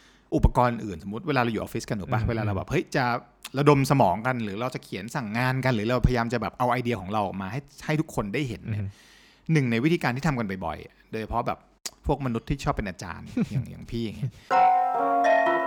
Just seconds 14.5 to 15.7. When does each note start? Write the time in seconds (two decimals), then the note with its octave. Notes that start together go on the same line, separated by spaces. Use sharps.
14.51 C4 B4 C5 F5 F#5 A#5
14.94 A#3 C#4
15.24 D#5 E5 A5
15.46 F4 B4 E5 A#5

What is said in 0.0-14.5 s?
อุปกรณ์อื่นสมมติเวลาเราอยู่ออฟฟิศกันถูกปะอืมเวลาเราแบบเฮ้ยจะระดมสมองกันหรือเราจะเขียนสั่งงานกันหรือเราพยายามจะแบบเอาไอเดียของเราออกมาให้ให้ทุกคนได้เห็นอืเนี่ยมหนึ่งในวิธีการที่ทำกันบ่อยๆโดยเฉพาะแบบพวกมนุษย์ที่ชอบเป็นอาจารย์ อย่างอย่างพี่อย่างเงี้ย